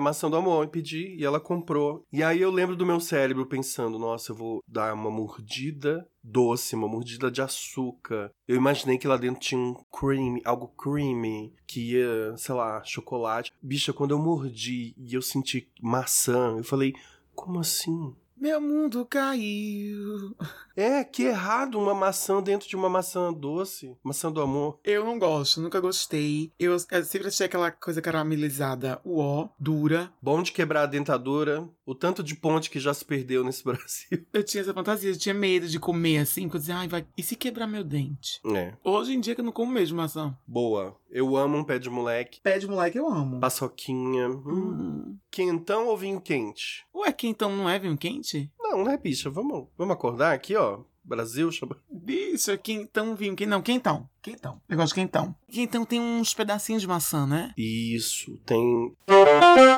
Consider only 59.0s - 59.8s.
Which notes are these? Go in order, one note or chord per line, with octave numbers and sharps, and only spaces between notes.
G3
D3
F4
C4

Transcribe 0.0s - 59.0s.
maçã do amor e pedi, e ela comprou. E aí eu lembro do meu cérebro pensando: nossa, eu vou dar uma mordida doce, uma mordida de açúcar. Eu imaginei que lá dentro tinha um cream, algo creamy, que ia, sei lá, chocolate. Bicha, quando eu mordi e eu senti maçã, eu falei: como assim? Meu mundo caiu. É, que errado uma maçã dentro de uma maçã doce. Maçã do amor. Eu não gosto, nunca gostei. Eu, eu sempre achei aquela coisa caramelizada, uó, dura. Bom de quebrar a dentadura. O tanto de ponte que já se perdeu nesse Brasil. Eu tinha essa fantasia, eu tinha medo de comer assim, porque eu dizia, ai, vai. E se quebrar meu dente? É. Hoje em dia que eu não como mesmo maçã. Boa. Eu amo um pé de moleque. Pé de moleque eu amo. Paçoquinha. Hum. Hum. Quentão ou vinho quente? Ué, quentão não é vinho quente? Não, né, bicha? Vamos, vamos acordar aqui, ó. Brasil chama. Bicho, quentão, vinho quente. Não, quentão. Quentão. Negócio de quentão. Quentão tem uns pedacinhos de maçã, né? Isso, tem